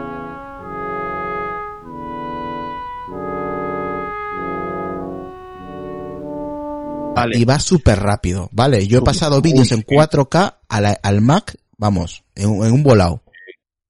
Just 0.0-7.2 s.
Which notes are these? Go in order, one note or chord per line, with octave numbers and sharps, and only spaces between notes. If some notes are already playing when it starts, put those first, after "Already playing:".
Already playing: E2 C#3 E3 C#4
F#2 C#3 E3 G#4
E2 D3 B4
F#2 D3 G#4
F#2 C#3 E3
F#4
F#2 D3
D4
E2 D3